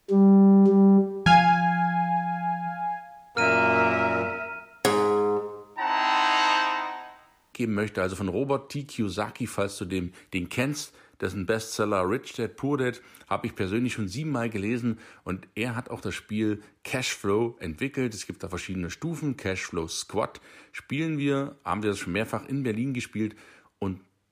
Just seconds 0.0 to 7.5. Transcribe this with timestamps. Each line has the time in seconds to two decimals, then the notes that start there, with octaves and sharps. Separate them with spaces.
0.10 G3
0.67 G3
1.26 F3 F5 G#5
3.37 F#2 A#2 A#3 A#4 E5 F6 D#7
4.85 G#2
5.79 C4 D#4 E4 F#5 A5 A#5